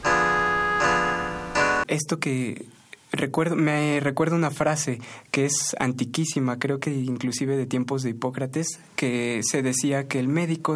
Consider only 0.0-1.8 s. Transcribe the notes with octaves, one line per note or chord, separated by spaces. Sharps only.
D3 F3 B3 G#4
D3 F3 B3
D3 G#3 B3 D4 F#4